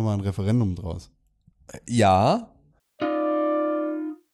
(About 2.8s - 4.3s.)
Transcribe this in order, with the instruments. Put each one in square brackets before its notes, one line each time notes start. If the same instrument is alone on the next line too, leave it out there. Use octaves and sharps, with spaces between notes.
[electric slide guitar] D#4 F4 [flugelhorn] D5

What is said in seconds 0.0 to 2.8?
mal ein Referendum draus. Ja,